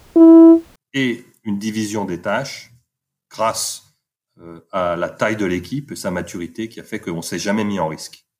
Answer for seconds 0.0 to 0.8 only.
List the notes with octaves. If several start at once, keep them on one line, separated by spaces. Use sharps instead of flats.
E4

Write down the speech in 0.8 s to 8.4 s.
et une division des tâches grâce euh, à la taille de l'équipe et sa maturité qui a fait qu'on s'est jamais mis en risque.